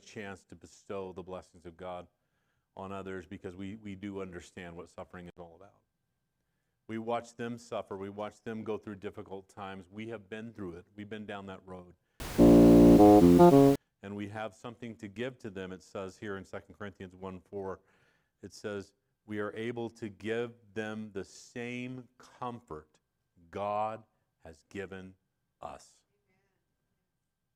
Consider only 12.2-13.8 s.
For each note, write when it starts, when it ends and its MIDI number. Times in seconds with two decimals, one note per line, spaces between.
12.38 12.98 34
12.98 13.18 44
13.21 13.37 41
13.39 13.47 53
13.51 13.71 49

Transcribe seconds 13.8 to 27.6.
And we have something to give to them. It says here in 2 Corinthians 1 4, it says, we are able to give them the same comfort God has given us.